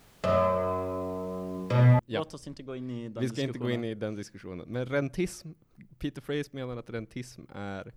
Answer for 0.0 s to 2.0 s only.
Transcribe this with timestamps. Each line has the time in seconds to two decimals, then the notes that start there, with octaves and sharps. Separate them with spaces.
0.24 F#2
1.70 B2